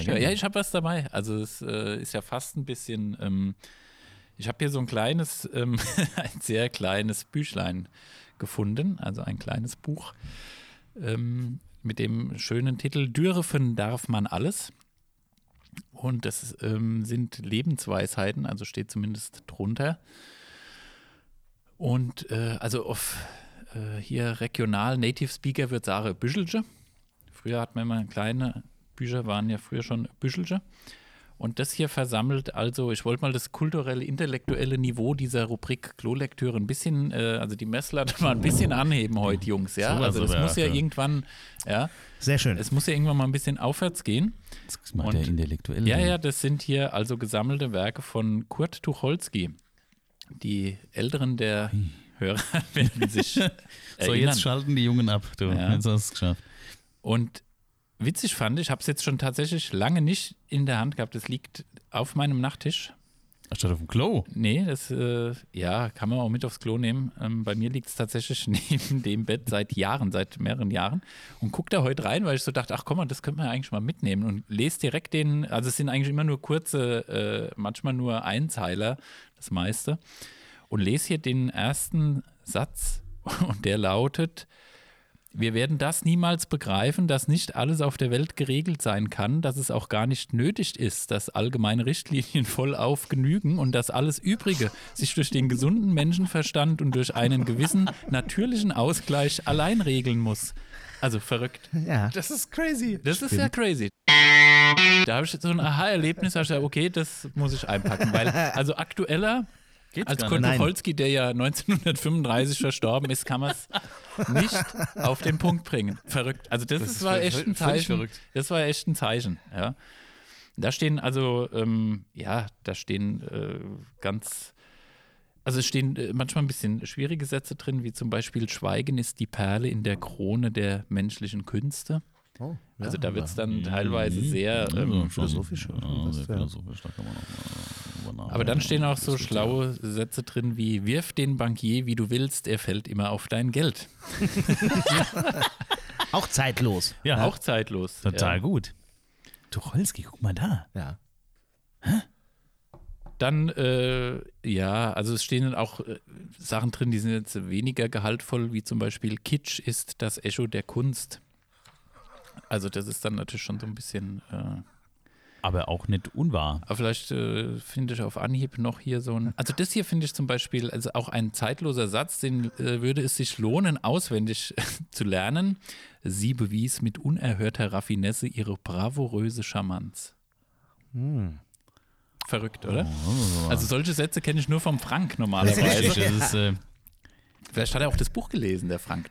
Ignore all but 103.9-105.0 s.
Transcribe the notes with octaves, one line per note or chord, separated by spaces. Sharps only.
D3
F#3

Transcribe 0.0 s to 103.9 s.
Ja, ja ich habe was dabei. Also es äh, ist ja fast ein bisschen. Ähm, ich habe hier so ein kleines, ähm, ein sehr kleines Büchlein gefunden, also ein kleines Buch ähm, mit dem schönen Titel Dürfen darf man alles. Und das ähm, sind Lebensweisheiten, also steht zumindest drunter. Und äh, also auf äh, hier regional Native Speaker wird sagen Büschelche. Früher hat man immer kleine Bücher, waren ja früher schon Büschelche. Und das hier versammelt also, ich wollte mal das kulturelle, intellektuelle Niveau dieser Rubrik Klolektüre ein bisschen, äh, also die Messlatte mal ein bisschen anheben heute, Jungs, ja. Sowas Also das muss ja ja. irgendwann, ja, Sehr schön. es muss ja irgendwann mal ein bisschen aufwärts gehen. Das macht Und- der Intellektuelle. Ja, ja, das sind hier also gesammelte Werke von Kurt Tucholsky. Die Älteren der Hörer werden sich So, erinnern. jetzt schalten die Jungen ab. Du, Ja. jetzt hast du es geschafft. Und witzig fand ich, habe es jetzt schon tatsächlich lange nicht in der Hand gehabt. Es liegt auf meinem Nachttisch. Statt auf dem Klo. Nee, das äh, ja, kann man auch mit aufs Klo nehmen. Ähm, bei mir liegt es tatsächlich neben dem Bett seit Jahren, seit mehreren Jahren. Und guck da heute rein, weil ich so dachte, ach komm mal, das könnte man ja eigentlich mal mitnehmen. Und lese direkt den, also es sind eigentlich immer nur kurze, äh, manchmal nur Einzeiler, das meiste. Und lese hier den ersten Satz und der lautet, wir werden das niemals begreifen, dass nicht alles auf der Welt geregelt sein kann, dass es auch gar nicht nötig ist, dass allgemeine Richtlinien vollauf genügen und dass alles Übrige sich durch den gesunden Menschenverstand und durch einen gewissen natürlichen Ausgleich allein regeln muss. Also verrückt. Ja. Das ist crazy. Das ist ja crazy.